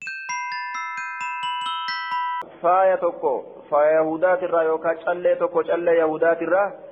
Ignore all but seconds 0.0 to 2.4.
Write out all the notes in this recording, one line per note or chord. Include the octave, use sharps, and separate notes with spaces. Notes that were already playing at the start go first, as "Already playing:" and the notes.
E7
G6 D#7
B5 C7
B5 A6
E6 C7
G6 D#7
B5 E7
B5 F#7
F#7
E6 G7
G6 B6
B5